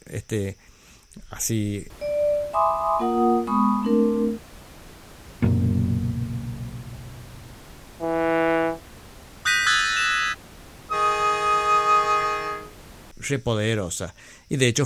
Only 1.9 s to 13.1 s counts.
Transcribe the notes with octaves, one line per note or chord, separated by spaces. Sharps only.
D5
E5 G#5 B5 C6 D6 D#6
A#3 F4 A#4 F#5 D#6
G#3 B3 B5 C#6 D#6
A3 C4 D4 A#4
F#1 B1 F#2 A#2
E3
D#6 F#6 G6 A#6 B6 D#7
D#6 E6 F#6 G#6 A6
E7
D#3 G#4 D#6